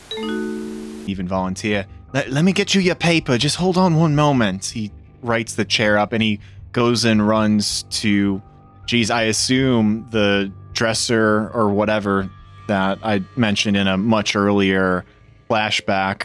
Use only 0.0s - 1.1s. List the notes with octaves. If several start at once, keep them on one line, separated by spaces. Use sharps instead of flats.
A4
A3
D#4
F#4